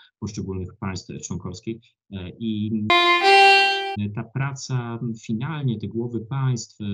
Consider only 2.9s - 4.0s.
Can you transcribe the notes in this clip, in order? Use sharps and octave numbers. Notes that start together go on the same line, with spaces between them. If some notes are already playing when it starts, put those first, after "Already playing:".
Already playing: F4
G4